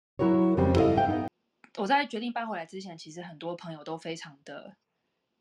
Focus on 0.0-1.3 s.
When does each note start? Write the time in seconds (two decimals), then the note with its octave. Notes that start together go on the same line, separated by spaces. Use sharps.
0.19 F#3 E4 F#4 A#4 C#5
0.57 F2 C#3 G3 G#3 C4
0.76 E4 A4 C5 D#5 F5
0.96 E5 F5 G5
1.09 B3 D#4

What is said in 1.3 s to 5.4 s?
我在决定搬回来之前，其实很多朋友都非常的，